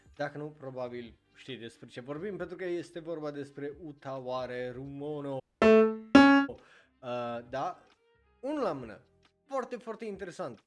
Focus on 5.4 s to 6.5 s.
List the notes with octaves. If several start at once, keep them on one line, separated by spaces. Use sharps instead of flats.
A3
C#4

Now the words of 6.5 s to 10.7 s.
Uh, da, unul la mână. Foarte, foarte interesant.